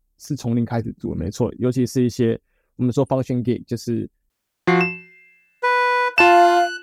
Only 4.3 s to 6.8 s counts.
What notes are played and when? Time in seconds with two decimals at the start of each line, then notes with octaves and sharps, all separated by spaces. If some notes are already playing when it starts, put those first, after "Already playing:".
4.67 F3 F#4 C7
4.81 E7
5.63 B4
6.18 F4 F5 A5 F#6 E7